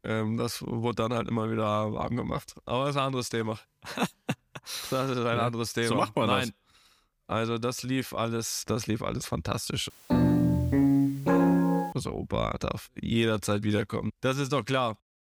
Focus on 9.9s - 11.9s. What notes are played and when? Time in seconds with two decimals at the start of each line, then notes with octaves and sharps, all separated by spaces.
10.10 E2 B2 F3 D4
10.72 C#3
11.26 F3 C#4 A#4 C5 G#5